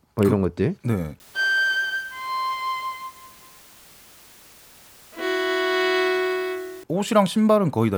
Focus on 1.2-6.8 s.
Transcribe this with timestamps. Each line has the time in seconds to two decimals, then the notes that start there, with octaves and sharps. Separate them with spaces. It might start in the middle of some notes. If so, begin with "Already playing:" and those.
1.37 G6
2.15 C6
5.15 E4 F#4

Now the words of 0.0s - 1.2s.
뭐 이런 것들 네.